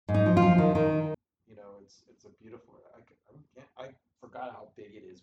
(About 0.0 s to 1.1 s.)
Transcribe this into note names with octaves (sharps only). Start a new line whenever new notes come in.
G#2
D#4
F3
F4
F3
D#3
D#3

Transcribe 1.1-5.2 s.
you know, it's it's a beautiful. I, I can't. I forgot how big it is.